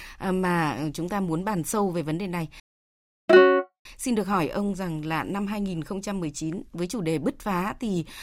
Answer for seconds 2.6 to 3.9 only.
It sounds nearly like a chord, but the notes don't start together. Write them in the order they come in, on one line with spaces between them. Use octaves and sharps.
E4 F#4 C#4